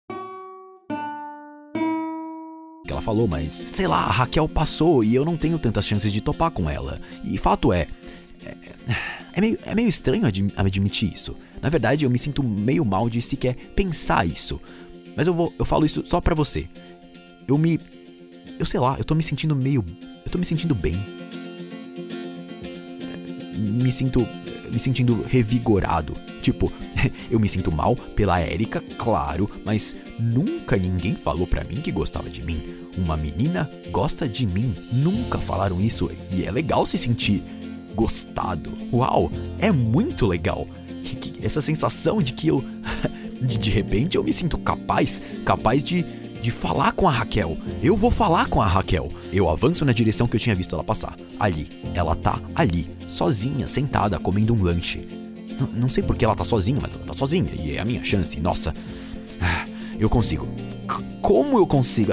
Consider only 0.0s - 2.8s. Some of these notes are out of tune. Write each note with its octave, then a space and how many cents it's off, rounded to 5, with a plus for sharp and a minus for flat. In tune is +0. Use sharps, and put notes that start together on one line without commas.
F#4 +35
D4 +10
E4 -45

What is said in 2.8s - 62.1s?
que ela falou, mas sei lá, a Raquel passou e eu não tenho tantas chances de topar com ela. E fato é. É, meio, é meio estranho admitir isso. Na verdade, eu me sinto meio mal de sequer pensar isso. Mas eu vou, eu falo isso só pra você. Eu me. Eu sei lá, eu tô me sentindo meio. Eu tô me sentindo bem. Me sinto. Me sentindo revigorado. Tipo, eu me sinto mal pela Erika, claro, mas nunca ninguém falou pra mim que gostava de mim. Uma menina gosta de mim. Nunca falaram isso e é legal se sentir gostado. Uau, é muito legal. Essa sensação de que eu. de, repente eu me sinto capaz, capaz de, de falar com a Raquel. Eu vou falar com a Raquel. Eu avanço na direção que eu tinha visto ela passar. Ali. Ela tá ali, sozinha, sentada, comendo um lanche. N não sei por que ela tá sozinha, mas ela tá sozinha e é a minha chance. Nossa. Ah, eu consigo. C como eu consigo?